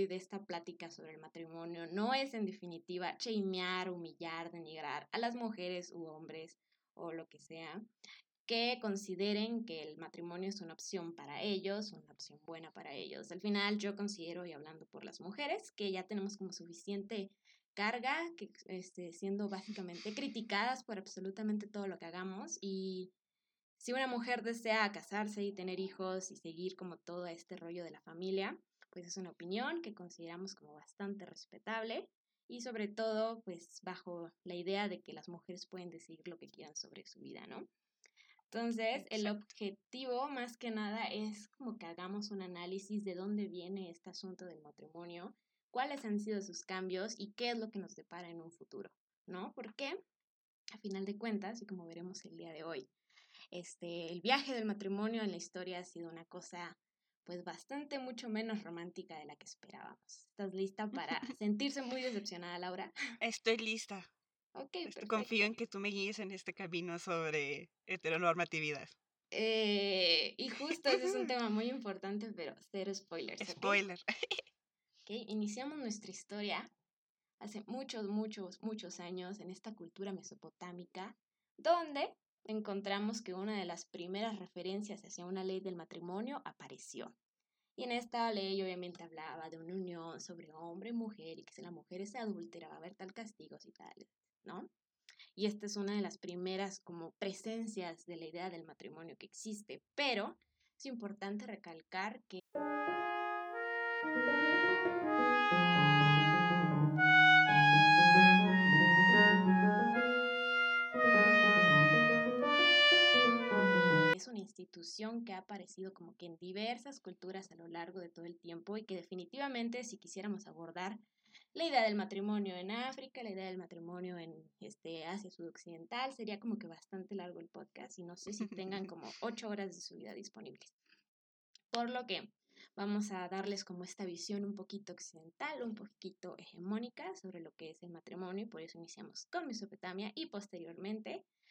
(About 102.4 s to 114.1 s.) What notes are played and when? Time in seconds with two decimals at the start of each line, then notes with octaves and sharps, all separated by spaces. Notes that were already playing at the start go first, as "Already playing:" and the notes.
102.55 D4 G#4
102.87 F4
103.54 A#4
104.03 D#4 A#4
104.15 B3
104.27 D4
104.40 D#4
104.53 F4
104.63 F4
104.68 F#4
104.85 F4
105.02 D#4 G#4
105.18 B3
105.51 F3
105.76 D3
106.01 D3
106.17 D#3
106.33 F3
106.50 F3
106.60 D#3
106.71 D3
106.81 D#3
106.99 F#5
107.48 D3 G#5
107.73 D#3
107.98 F3
108.15 F#3
108.39 G#3
108.47 F#3 A#5
108.66 D3
108.73 D#3
108.80 F3
108.96 F#3
109.08 A#3
109.13 G#3
109.29 F#3
109.46 F#3 G#5
109.62 G#3
109.79 A#3
109.95 B3 F5
110.94 B3 D#5
111.04 A#3
111.14 G#3
111.24 A#3
111.43 G#3
111.56 F3
111.68 D3
111.81 D#3
111.93 A#3
112.09 A#3
112.26 B3
112.42 D4 D5
112.59 F4
112.92 F4
113.14 B3
113.24 A#3
113.40 B4
113.51 G#3
113.57 F#3
113.74 F3
113.90 D#3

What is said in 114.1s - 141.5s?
es una institución que ha aparecido como que en diversas culturas a lo largo de todo el tiempo y que definitivamente si quisiéramos abordar la idea del matrimonio en África, la idea del matrimonio en este, Asia Sudoccidental, sería como que bastante largo el podcast y no sé si tengan como ocho horas de su vida disponibles. Por lo que vamos a darles como esta visión un poquito occidental, un poquito hegemónica sobre lo que es el matrimonio y por eso iniciamos con Mesopotamia y posteriormente